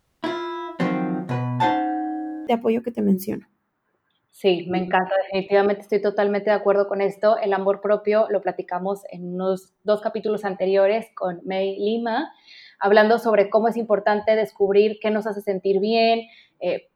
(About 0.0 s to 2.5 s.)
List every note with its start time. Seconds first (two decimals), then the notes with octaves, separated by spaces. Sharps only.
0.24 E4 F4
0.80 D#3 F3 F#3 C4
1.29 B2 B4
1.60 C#4 D#4 C5 F#5 A5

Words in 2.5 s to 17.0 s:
de apoyo que te menciono. Sí, me encanta, definitivamente estoy totalmente de acuerdo con esto. El amor propio lo platicamos en unos dos capítulos anteriores con May Lima, hablando sobre cómo es importante descubrir qué nos hace sentir bien, eh,